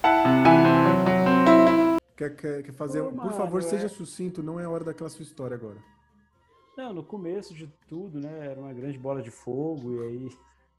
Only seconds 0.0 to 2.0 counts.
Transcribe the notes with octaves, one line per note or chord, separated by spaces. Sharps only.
E4 F#5 A5
C3
E3 E5 G#5
C4
F#3
F#3
C4
E4
E4